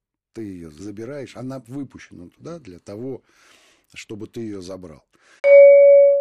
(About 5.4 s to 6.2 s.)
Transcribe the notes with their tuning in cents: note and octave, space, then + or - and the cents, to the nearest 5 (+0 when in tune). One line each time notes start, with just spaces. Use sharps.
C#5 +30